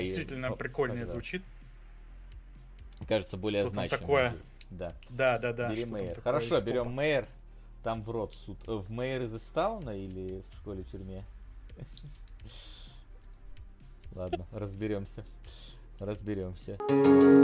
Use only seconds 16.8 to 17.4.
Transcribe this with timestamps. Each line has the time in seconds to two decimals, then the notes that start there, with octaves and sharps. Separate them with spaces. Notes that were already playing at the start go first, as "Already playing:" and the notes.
Already playing: G#4
16.89 C#3
17.04 F#2 A#4 C#5
17.21 C#3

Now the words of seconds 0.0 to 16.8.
действительно прикольнее тогда. звучит. Кажется, более Что там значимо. такое? Да. Да, да, да. Бери Мейер. Хорошо, берем. Мейер. Там в рот суд. Э, В Мейер из Истауна или в школе тюрьме? Ладно, разберемся. Разберемся.